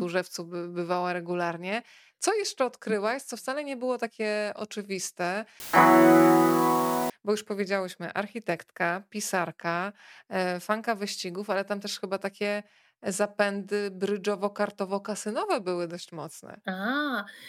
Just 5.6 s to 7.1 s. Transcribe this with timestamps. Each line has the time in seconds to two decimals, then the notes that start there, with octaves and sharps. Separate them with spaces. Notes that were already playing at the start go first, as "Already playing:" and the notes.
5.73 E3 F#3 B3 B4